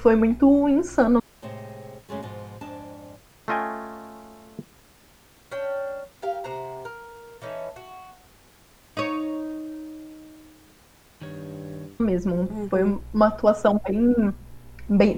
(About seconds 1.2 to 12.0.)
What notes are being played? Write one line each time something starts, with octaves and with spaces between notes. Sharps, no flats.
A2 C3 G#3 C4
F#2 C#3 G#3 A3
G#2 B2 F3
F2 G#2 D4 A5
A3 C#4 F4 D#5 G5 G#5
C#4 D4 G5
G4 A#4 F5
C3 C5 F#5 A#5
A#4
E3 C#4 D#4 A4
F#4
D#4 C#5
G2 D#3 C#5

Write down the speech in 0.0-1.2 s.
foi muito insano